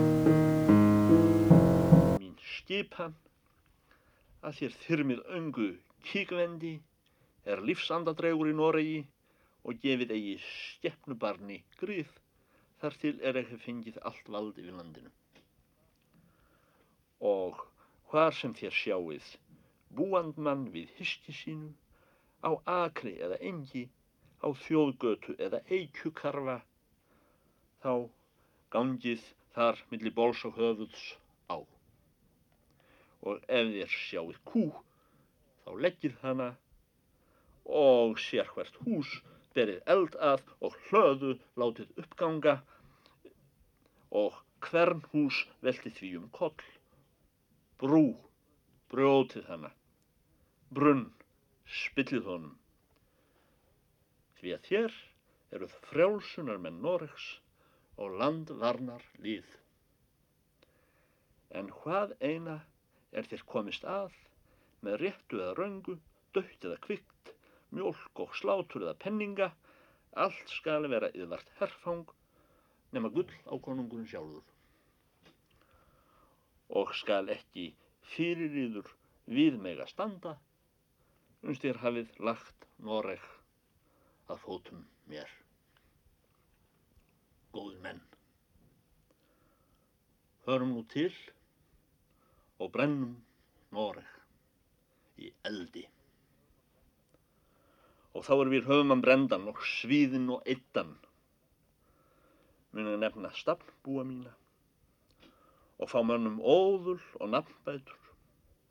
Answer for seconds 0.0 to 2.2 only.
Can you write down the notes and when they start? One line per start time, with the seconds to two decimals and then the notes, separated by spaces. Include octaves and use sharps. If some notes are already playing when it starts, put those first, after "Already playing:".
Already playing: A#2 D#3
0.26 D#3
0.68 G#2
1.09 E3
1.50 F1
1.92 F1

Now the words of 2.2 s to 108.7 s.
mín skipan að þér þyrmið öngu kíkvendi er lífsandadregur í Noregi og gefið eigi skeppnubarni gríð þar til er ekki fengið allt vald yfir landinu. og hvar sem þér sjáið búandmann við hyski sínu, á akri eða engi, á þjóðgötu eða eikjukarfa, þá gangið þar millir bóls og höfuðs á. Og ef þér sjáið kú, þá leggið hana og sér hvert hús berið eld að og hlöðu látið uppganga og hvern hús velti því um koll. Brú, brjótið hana. Brunn, spillið honum. Því að þér eruð frjálsunar með Noregs og landvarnar líð. En hvað eina er þér komist að með réttu eða röngu, dögt eða kvikt, mjölk og slátur eða penninga, allt skal vera yðvart herfang nema gull á konungurinn sjálfur. Og skal ekki fyrir yður við meg að standa, þér hafið lagt Noreg að fótum mér góður menn. Hörum nú til og brennum Noreg í eldi. Og þá er við höfum að brendan og svíðin og eittan. Munum nefna stafnbúa mína og fá mönnum óðul og nafnbætur.